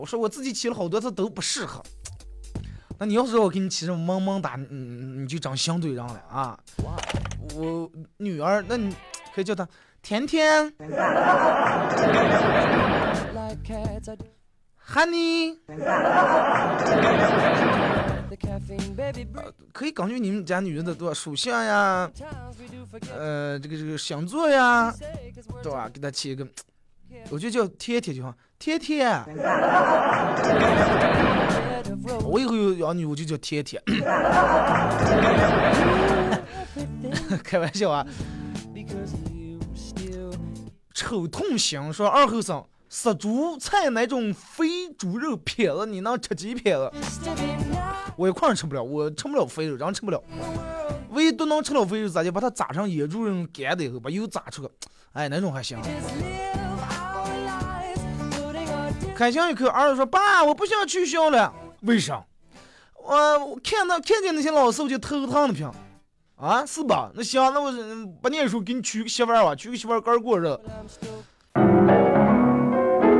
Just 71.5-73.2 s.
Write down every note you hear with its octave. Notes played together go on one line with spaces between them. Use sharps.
C2 G#2 F3 G3 F#5
A#4 C#5 D5 E5 F#5 G#5
C#2
B3 C#6
F#4 C5
B3 E4 G#4 A4